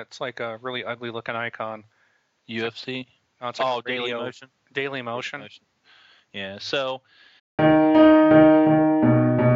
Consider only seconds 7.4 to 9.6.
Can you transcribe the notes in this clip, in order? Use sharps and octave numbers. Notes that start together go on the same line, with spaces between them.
D#3
D#4
D#3
D#3
B2
B2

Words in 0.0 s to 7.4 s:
It's like a really ugly looking icon. UFC. Oh, it's like Oh, a Daily Motion. Daily Motion. Yeah. So,